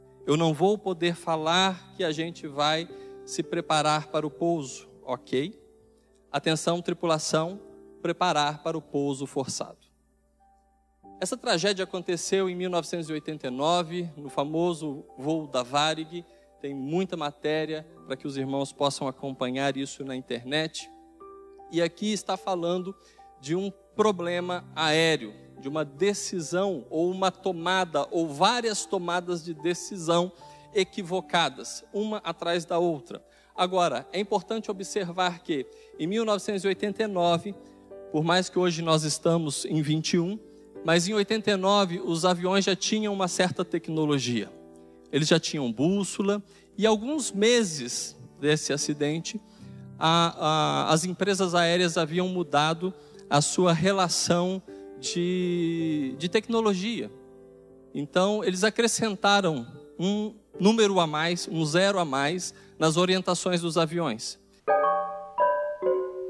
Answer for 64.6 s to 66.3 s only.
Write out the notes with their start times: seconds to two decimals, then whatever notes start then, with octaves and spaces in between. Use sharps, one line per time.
64.68 A4 C#5 D5 G5
64.83 C#6
65.38 C#5 D5 B5
65.82 F#4 C5